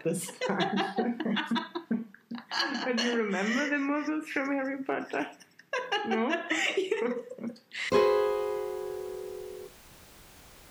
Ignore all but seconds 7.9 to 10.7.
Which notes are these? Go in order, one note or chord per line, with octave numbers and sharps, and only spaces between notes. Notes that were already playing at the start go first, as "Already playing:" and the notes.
F#4 G#4 B4 C5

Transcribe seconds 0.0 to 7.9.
this part. but you remember the Mughals from Harry Potter? No?